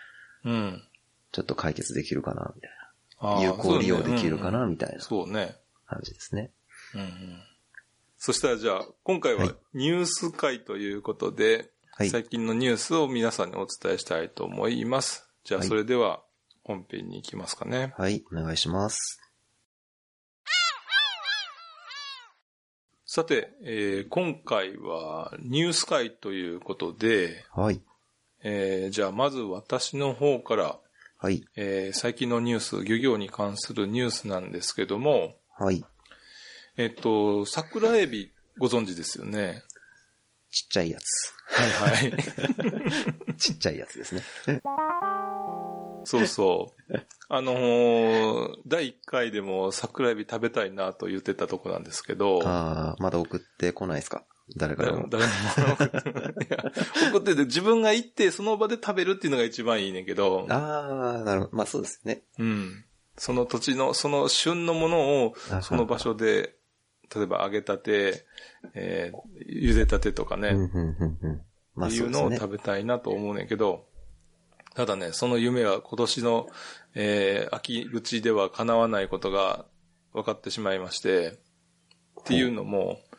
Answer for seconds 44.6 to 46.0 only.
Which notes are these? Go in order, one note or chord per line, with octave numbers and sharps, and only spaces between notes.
C#4
D#4
F4
G#3 G4
F3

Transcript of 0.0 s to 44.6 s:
うん。ちょっと解決できるかな、みたいな。有効利用できるかな、ねみたいなそうね。感じですね。うんうん。そしたらじゃあ、今回ははいニュース会ということで、はい最近のニュースを皆さんにお伝えしたいと思います。じゃあ、はいそれでは本編に行きますかね。はい、お願いします。さて、えー今回はニュース会ということで、はい。えーじゃあまず私の方から、はい。えー最近のニュース、漁業に関するニュースなんですけども、はい。えっと、桜エビご存知ですよね？ちっちゃいやつ。はいはい。ちっちゃいやつですね。